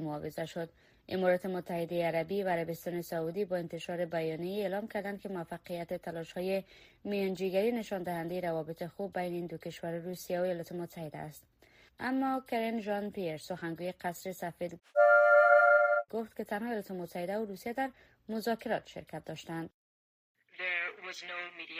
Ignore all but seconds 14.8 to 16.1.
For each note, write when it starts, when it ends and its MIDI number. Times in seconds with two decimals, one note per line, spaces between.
14.96 15.97 74
14.96 15.97 77
14.96 15.97 89